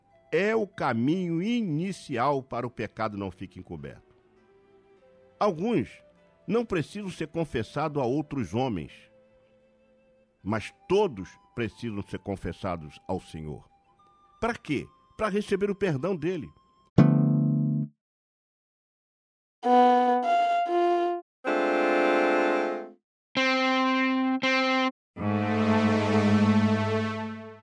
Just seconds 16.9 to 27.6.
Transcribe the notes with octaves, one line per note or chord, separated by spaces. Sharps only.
D3 F3 A3 B3
B3
F5
F4
G#3 A3 C4 D4 F4
C4
C4
G#2 A3